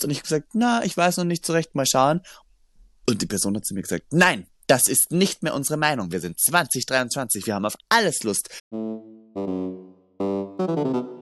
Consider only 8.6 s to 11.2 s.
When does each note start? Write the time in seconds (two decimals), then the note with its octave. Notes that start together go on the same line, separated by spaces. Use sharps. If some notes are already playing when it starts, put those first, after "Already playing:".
8.72 A2
9.36 G2
9.47 F#2
10.20 G2
10.59 F#3
10.68 E3
10.76 D3
10.85 C3
10.94 B2